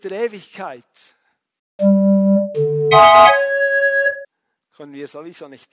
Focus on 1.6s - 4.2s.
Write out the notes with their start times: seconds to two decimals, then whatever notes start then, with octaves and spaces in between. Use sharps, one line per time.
1.80 G3
2.57 D3
2.92 E5 F#5 G#5 C6 D#6
3.27 C#5 G#6